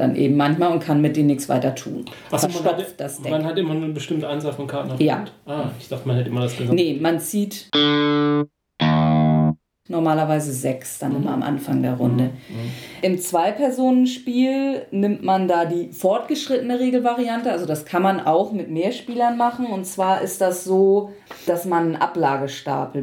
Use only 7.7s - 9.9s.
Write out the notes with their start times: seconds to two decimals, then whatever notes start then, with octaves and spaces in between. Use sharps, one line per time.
7.75 D3
8.81 D#2